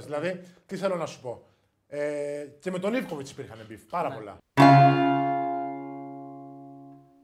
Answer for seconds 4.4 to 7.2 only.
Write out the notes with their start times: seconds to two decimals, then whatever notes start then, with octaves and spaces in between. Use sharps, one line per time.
4.57 C#3 F4 F5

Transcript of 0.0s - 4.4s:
Δηλαδή, τι θέλω να σου πω. Ε, και με τον Ιβκοβιτ υπήρχαν μπιφ πάρα πολλά.